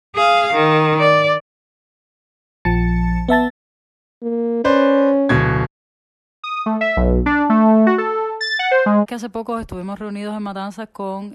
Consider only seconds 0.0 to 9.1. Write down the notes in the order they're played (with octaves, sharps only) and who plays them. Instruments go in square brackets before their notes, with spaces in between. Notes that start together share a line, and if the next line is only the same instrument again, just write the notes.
[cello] G#4 F5
D#3
D5
[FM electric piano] A#1 F3 A5 A6 C#7
B3 E5 A5 A6
[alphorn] A#3
[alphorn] C#4 [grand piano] B4 C5 D5
[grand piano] D1 B2 G#6
[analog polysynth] D#6
A3
E5
B1
D4
A3
F#4
A4
A6
F#5
C5
G#3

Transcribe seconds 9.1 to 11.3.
que hace poco estuvimos reunidos en Matanzas con,